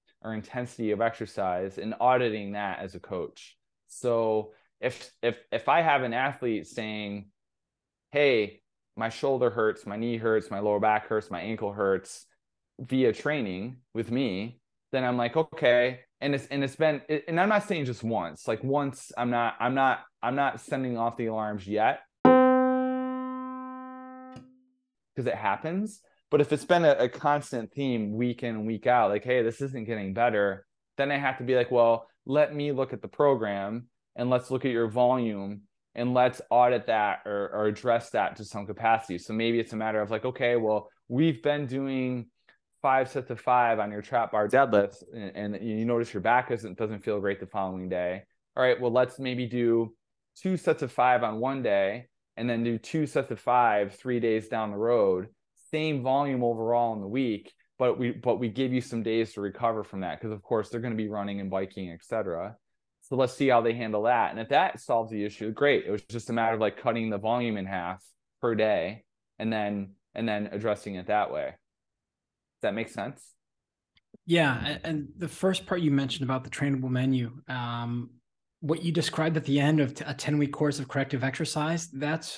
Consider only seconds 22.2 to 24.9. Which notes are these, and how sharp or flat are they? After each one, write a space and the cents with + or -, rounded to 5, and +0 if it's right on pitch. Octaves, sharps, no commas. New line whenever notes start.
C4 -30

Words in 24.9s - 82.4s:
because it happens. But if it's been a, a constant theme week in and week out, like, hey, this isn't getting better, then I have to be like, well, let me look at the program and let's look at your volume and let's audit that or, or address that to some capacity. So maybe it's a matter of like, okay, well, we've been doing five sets of five on your trap bar deadlifts, and, and you notice your back doesn't doesn't feel great the following day. All right, well, let's maybe do two sets of five on one day, and then do two sets of five three days down the road, same volume overall in the week, but we but we give you some days to recover from that because of course they're going to be running and biking, etc. So let's see how they handle that. And if that solves the issue, great. It was just a matter of like cutting the volume in half per day and then and then addressing it that way. Does that make sense? Yeah, and the first part you mentioned about the trainable menu, um, what you described at the end of a 10 week course of corrective exercise, that's